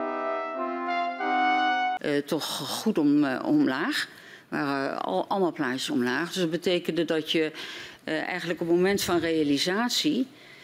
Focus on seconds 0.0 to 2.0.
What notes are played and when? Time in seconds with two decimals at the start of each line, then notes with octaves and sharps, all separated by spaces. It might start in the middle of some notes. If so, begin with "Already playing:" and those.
Already playing: B3 D#4 G4 E5
0.56 C4 F4
0.88 F5
1.19 C4 D#4 G4 F#5